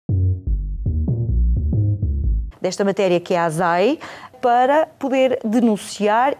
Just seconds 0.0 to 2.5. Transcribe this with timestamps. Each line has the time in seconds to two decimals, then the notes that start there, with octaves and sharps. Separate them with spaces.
0.09 F#2
0.47 G1
0.86 D#2
1.08 A#2
1.29 A#1
1.57 D2
1.73 G#2
2.02 C#2
2.24 G#1